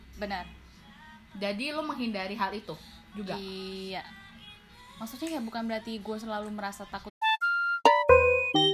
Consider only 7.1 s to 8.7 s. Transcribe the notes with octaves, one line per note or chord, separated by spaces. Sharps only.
A5
F6
D5 A#5 B5
E2 B4 C5 D#7
D#3 G4 A#6 G7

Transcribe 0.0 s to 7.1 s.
benar. Jadi lo menghindari hal itu juga Iya. Maksudnya ya bukan berarti gue selalu merasa takut